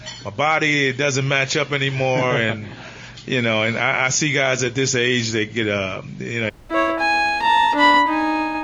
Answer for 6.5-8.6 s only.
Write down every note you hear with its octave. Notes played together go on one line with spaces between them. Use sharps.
E4 C#5
G#5
A5 A#5
D4 B5
D#4 G#5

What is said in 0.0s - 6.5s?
my body it doesn't match up anymore, and you know, and I, I see guys at this age they get uh, you know,